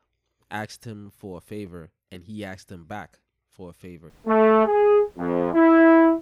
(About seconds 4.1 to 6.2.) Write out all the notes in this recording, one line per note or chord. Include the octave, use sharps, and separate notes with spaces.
A3
G#4
F2
E4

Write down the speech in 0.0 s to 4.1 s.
asked him for a favor and he asked him back for a favor.